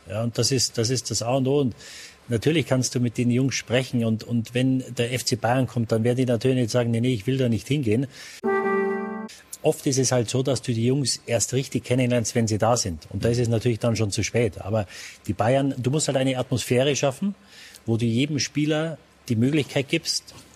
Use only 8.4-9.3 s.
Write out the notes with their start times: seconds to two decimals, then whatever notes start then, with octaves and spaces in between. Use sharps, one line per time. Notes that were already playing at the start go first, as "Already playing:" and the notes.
8.44 A3 G4
8.63 G3 G4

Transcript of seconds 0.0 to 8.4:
Ja, und das ist, das ist das A und O. Und natürlich kannst du mit den Jungs sprechen und, und wenn der FC Bayern kommt, dann werden die natürlich nicht sagen, nee, nee, ich will da nicht hingehen.